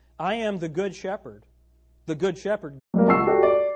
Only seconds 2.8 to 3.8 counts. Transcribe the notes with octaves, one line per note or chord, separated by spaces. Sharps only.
F#3 G3 A#3
C#2 F#5 A5 C#6 E6 C7
F#4 G4 A4 D5
D5